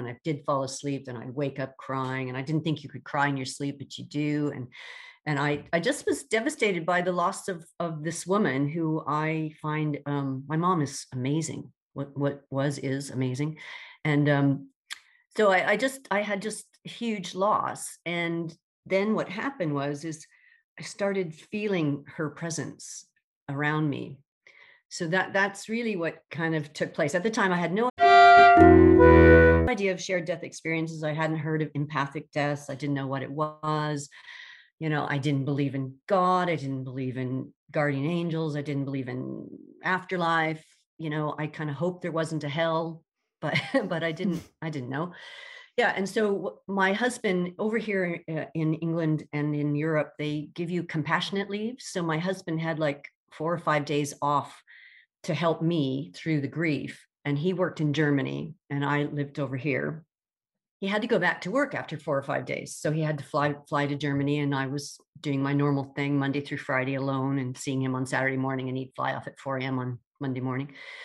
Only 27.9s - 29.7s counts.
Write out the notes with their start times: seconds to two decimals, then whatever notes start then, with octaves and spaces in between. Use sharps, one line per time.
28.01 G4 F5
28.57 F2 E4 F#4
29.00 E2 B4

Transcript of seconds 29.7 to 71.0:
idea of shared death experiences i hadn't heard of empathic deaths i didn't know what it was you know i didn't believe in god i didn't believe in guardian angels i didn't believe in afterlife you know i kind of hoped there wasn't a hell but but i didn't i didn't know yeah and so my husband over here uh, in england and in europe they give you compassionate leave so my husband had like four or five days off to help me through the grief. And he worked in Germany and I lived over here. He had to go back to work after four or five days. So he had to fly fly to Germany and I was doing my normal thing Monday through Friday alone and seeing him on Saturday morning and he'd fly off at 4 a.m. on Monday morning.